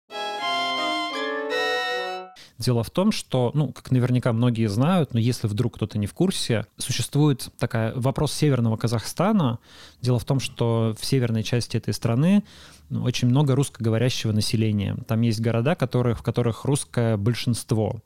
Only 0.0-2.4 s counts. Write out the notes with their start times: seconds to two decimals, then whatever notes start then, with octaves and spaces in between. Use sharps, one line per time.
0.11 B2 G#3 E5 G#5
0.41 C3 C4 F5 C6
0.78 D#4 F5
1.13 C#4 D4 A4 D6 G#6 A6
1.51 B4 F#5 E6 A#6
1.92 F#3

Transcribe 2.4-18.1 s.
Дело в том, что, ну, как наверняка многие знают, но если вдруг кто-то не в курсе, существует такая вопрос северного Казахстана. Дело в том, что в северной части этой страны очень много русскоговорящего населения. Там есть города, которых, в которых русское большинство.